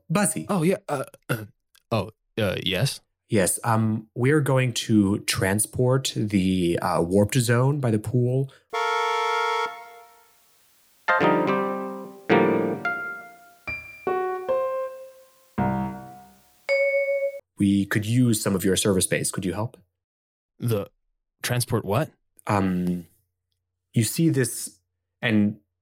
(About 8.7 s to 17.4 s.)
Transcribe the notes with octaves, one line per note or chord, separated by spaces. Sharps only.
A4 A#4 F5 C#6
C5 D#5 F5 A5
D3 F3 G3 D#4
G3 C4 G4
A2 D3 F3 G3 A#3
F5
D7
F#4
C5
C2
C#5